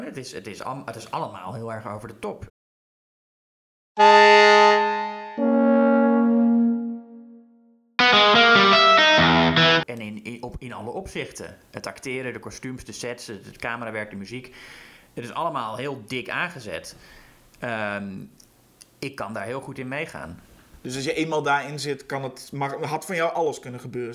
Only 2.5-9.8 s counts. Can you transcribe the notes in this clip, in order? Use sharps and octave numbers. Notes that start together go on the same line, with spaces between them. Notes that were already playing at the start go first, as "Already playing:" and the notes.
G#3 A5
A#3 C#4
B3
G#3
A#3
G3
E5
D#4
E2
E3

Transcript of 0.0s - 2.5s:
Het is, het is, het is allemaal heel erg over de top.